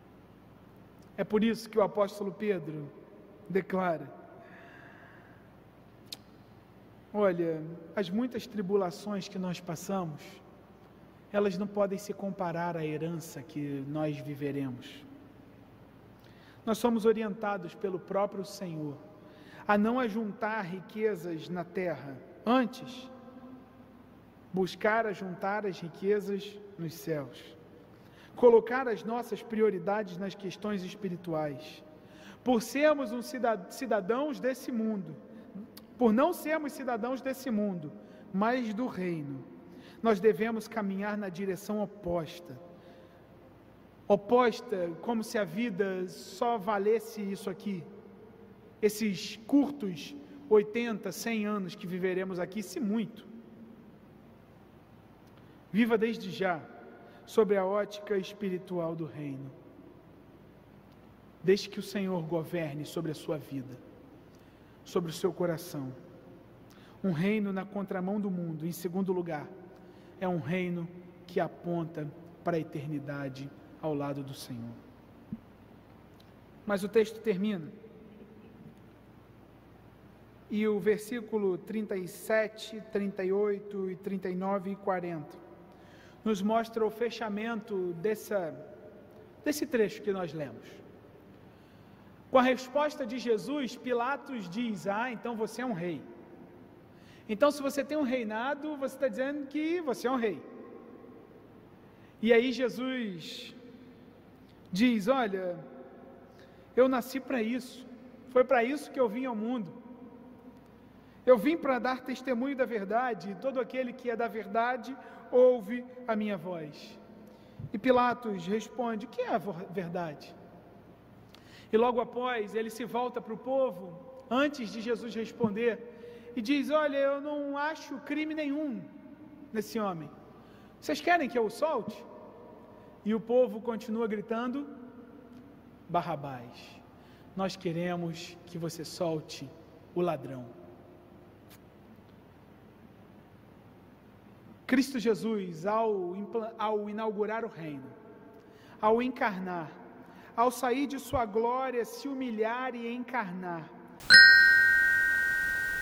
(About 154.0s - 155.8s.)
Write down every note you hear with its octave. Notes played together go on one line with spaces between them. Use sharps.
F#6 G6 A#6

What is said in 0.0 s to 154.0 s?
É por isso que o apóstolo Pedro declara: Olha, as muitas tribulações que nós passamos, elas não podem se comparar à herança que nós viveremos. Nós somos orientados pelo próprio Senhor a não ajuntar riquezas na terra, antes, buscar ajuntar as riquezas nos céus, colocar as nossas prioridades nas questões espirituais. Por sermos um cidadãos desse mundo, por não sermos cidadãos desse mundo, mas do reino, nós devemos caminhar na direção oposta. Oposta, como se a vida só valesse isso aqui esses curtos 80, 100 anos que viveremos aqui, se muito. Viva desde já sobre a ótica espiritual do reino. Deixe que o Senhor governe sobre a sua vida, sobre o seu coração. Um reino na contramão do mundo, em segundo lugar, é um reino que aponta para a eternidade ao lado do Senhor. Mas o texto termina e o versículo 37, 38 e 39 e 40 nos mostra o fechamento dessa, desse trecho que nós lemos. Com a resposta de Jesus, Pilatos diz: Ah, então você é um rei. Então, se você tem um reinado, você está dizendo que você é um rei. E aí Jesus diz: Olha, eu nasci para isso, foi para isso que eu vim ao mundo. Eu vim para dar testemunho da verdade, e todo aquele que é da verdade ouve a minha voz. E Pilatos responde: O que é a verdade? E logo após ele se volta para o povo, antes de Jesus responder, e diz: Olha, eu não acho crime nenhum nesse homem. Vocês querem que eu o solte? E o povo continua gritando: Barrabás, nós queremos que você solte o ladrão. Cristo Jesus, ao, ao inaugurar o reino, ao encarnar, ao sair de sua glória, se humilhar e encarnar,